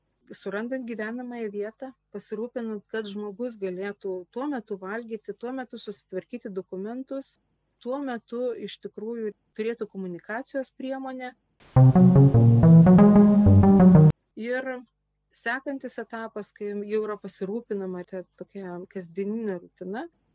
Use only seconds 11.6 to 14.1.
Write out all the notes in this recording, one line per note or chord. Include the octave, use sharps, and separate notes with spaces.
C3
F#3
C#3
A#2
E3
F#3
G#3
G#3
G2
G3
F#3
D#3